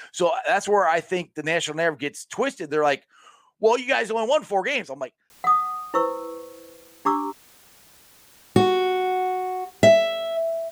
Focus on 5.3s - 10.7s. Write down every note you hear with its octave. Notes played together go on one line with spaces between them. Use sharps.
F#5 D#6
E4 B4 C5 C#6 E6
D4 G4 A#5 C#6 D6 E6
F#4
E5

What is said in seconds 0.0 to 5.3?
So uh, that's where I think the national narrative gets twisted. They're like, "Well, you guys only won four games." I'm like,